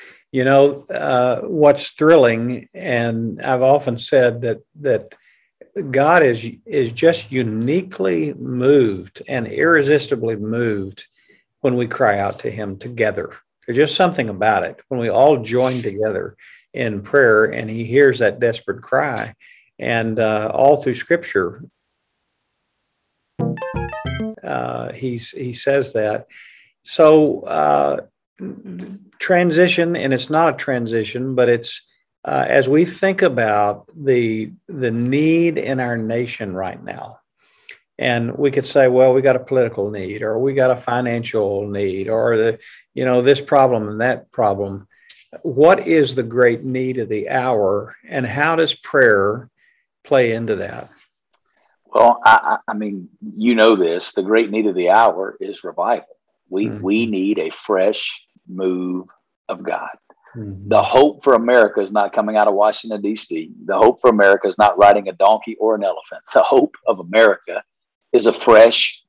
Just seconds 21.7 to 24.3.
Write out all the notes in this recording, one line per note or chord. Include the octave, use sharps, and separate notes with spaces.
C3 E3 G3 A#3
C5 A5
G#1 C#2 F3 A#4 G#5
D#5 A5
E2 C3 E5 G6 C7 C#7
A3